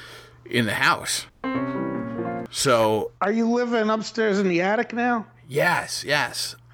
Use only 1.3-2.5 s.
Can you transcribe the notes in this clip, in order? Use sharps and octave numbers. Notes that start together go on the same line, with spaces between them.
C4
C3 C#4
E3 G3
A#2
F3 A#3
F4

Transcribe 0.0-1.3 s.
in the house.